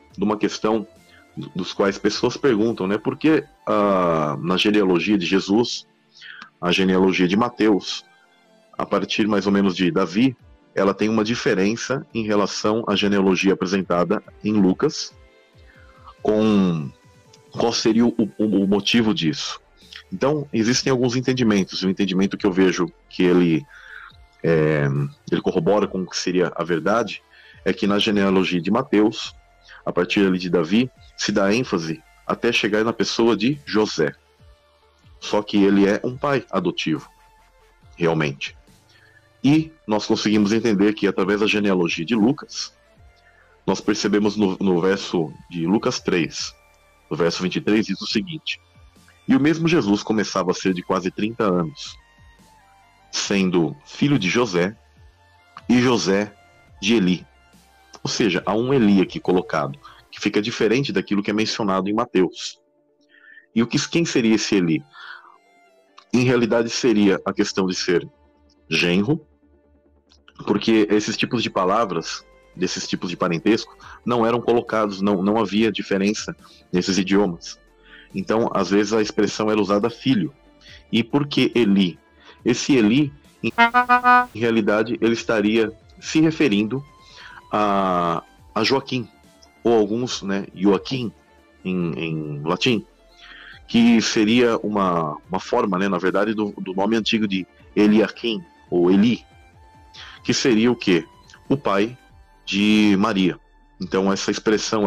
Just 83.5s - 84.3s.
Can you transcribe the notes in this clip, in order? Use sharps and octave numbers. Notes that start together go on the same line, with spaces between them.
A#3
B3
B3
B3